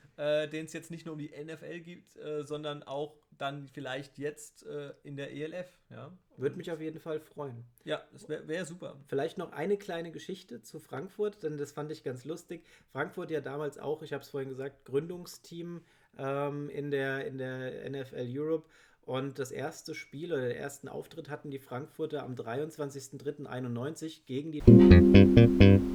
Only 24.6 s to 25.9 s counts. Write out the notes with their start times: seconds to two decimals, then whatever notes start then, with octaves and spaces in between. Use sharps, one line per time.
24.67 A#2 G3 C4 F4
24.91 F2
25.14 G2
25.37 A#2
25.60 G2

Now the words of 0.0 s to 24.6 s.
äh, den es jetzt nicht nur um die NFL gibt, äh, sondern auch dann vielleicht jetzt äh, in der ELF. Ja? Würde mich auf jeden Fall freuen. Ja, das wäre wär super. Vielleicht noch eine kleine Geschichte zu Frankfurt, denn das fand ich ganz lustig. Frankfurt ja damals auch, ich habe es vorhin gesagt, Gründungsteam ähm, in, der, in der NFL Europe. Und das erste Spiel oder den ersten Auftritt hatten die Frankfurter am 23.03.91 gegen die